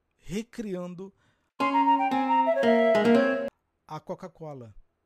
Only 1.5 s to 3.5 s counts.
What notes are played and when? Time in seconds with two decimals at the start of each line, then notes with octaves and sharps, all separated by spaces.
1.60 C#4 C6
1.73 A#5
1.86 A#5
1.99 G5
2.11 C4 G#5
2.28 A#5
2.46 E5
2.55 C#5
2.63 A#3 E5
2.95 G#3
3.05 A#3
3.14 C4 C#5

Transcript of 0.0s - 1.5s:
recriando